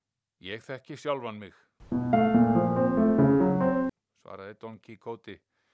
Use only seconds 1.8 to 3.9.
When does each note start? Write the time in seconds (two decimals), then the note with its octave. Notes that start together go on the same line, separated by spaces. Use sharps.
1.92 B2
2.13 A3 F5
2.34 A#2
2.55 F3
2.76 C4
2.97 A3
3.18 C#3
3.40 F#3
3.60 C4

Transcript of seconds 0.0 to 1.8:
Ég þekki sjálfan mig,